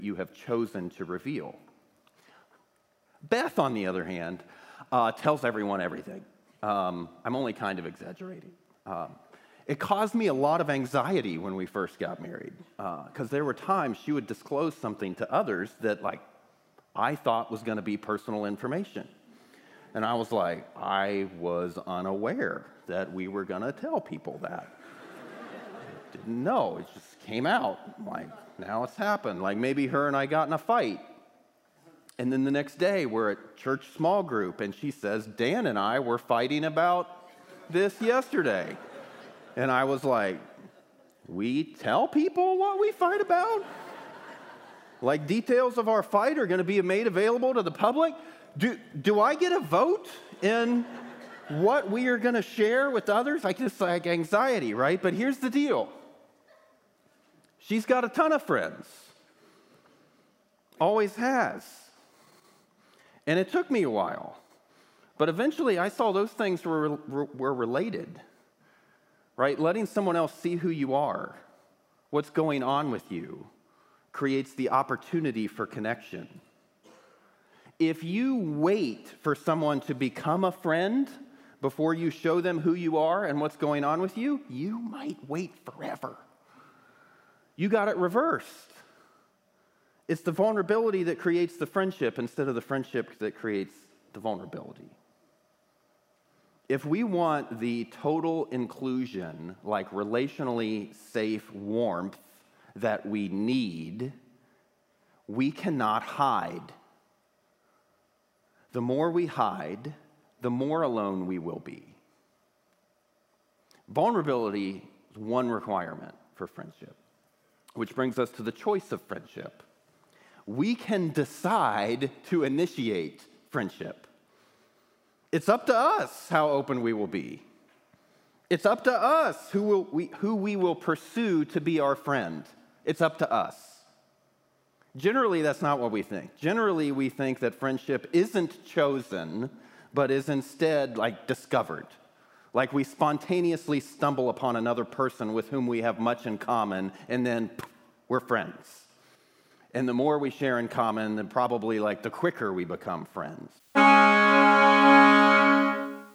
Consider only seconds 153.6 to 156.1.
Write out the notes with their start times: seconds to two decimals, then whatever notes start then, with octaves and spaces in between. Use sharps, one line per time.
153.76 G#3 C#4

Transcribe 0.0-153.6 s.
you have chosen to reveal. Beth, on the other hand, uh, tells everyone everything. Um, I'm only kind of exaggerating. Um, it caused me a lot of anxiety when we first got married, because uh, there were times she would disclose something to others that, like, I thought was going to be personal information. And I was like, I was unaware that we were going to tell people that. Didn't know. It just came out. Like, now it's happened. Like, maybe her and I got in a fight. And then the next day, we're at church small group, and she says, Dan and I were fighting about this yesterday. And I was like, We tell people what we fight about? like details of our fight are going to be made available to the public. Do, do I get a vote in what we are going to share with others? Like just like anxiety, right? But here's the deal. She's got a ton of friends. Always has. And it took me a while. But eventually I saw those things were, were related, right? Letting someone else see who you are, what's going on with you creates the opportunity for connection. If you wait for someone to become a friend before you show them who you are and what's going on with you, you might wait forever. You got it reversed. It's the vulnerability that creates the friendship instead of the friendship that creates the vulnerability. If we want the total inclusion, like relationally safe warmth that we need, we cannot hide. The more we hide, the more alone we will be. Vulnerability is one requirement for friendship, which brings us to the choice of friendship. We can decide to initiate friendship. It's up to us how open we will be. It's up to us who, will we, who we will pursue to be our friend. It's up to us. Generally, that's not what we think. Generally, we think that friendship isn't chosen, but is instead like discovered. Like we spontaneously stumble upon another person with whom we have much in common, and then we're friends. And the more we share in common, then probably like the quicker we become friends.